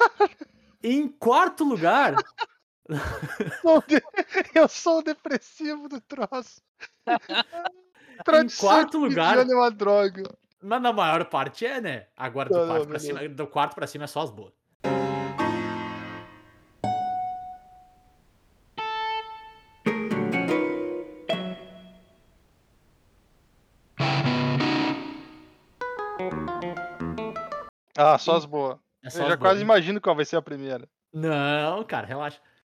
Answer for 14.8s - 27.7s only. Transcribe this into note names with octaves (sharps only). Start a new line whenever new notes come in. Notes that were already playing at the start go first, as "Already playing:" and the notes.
F#2 C#3 G3 G#3 C4
F2 A2 D#4 A5 C#6
F#5
A4
A3 G#4 A#4
A#2 D3 F#3 G3 A3
B1 F3 C#4 F#5
D#4 F4 A#4 B4 C#5
F#3 E5
C#3 E4 D#5 G5
C#3 B3
C#4 D#4 F#4
B4
G#4
F#3
D#2
F4
F3
F5
E2
A3
E5
D5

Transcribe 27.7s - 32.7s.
Ah, só as boas. É Eu só já as boas. quase imagino qual vai ser a primeira. Não, cara, relaxa.